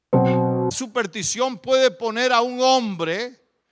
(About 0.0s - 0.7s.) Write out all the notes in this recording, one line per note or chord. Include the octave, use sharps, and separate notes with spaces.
B2 F#3 C4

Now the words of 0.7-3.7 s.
superstición puede poner a un hombre